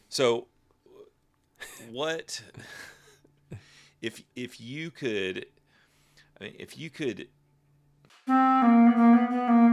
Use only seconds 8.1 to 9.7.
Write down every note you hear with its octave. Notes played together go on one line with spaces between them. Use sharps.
C4
A#3
B3
A#3
B3
B3
A#3